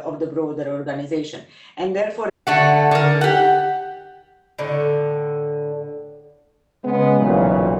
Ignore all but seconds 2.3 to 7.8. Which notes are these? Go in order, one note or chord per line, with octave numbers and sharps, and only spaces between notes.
D3 A3 F#5
D3 A#4
G4 F#5
A2 D3
C#3 G#3 B3
B1 F2 A#2 C#3 E3 F#3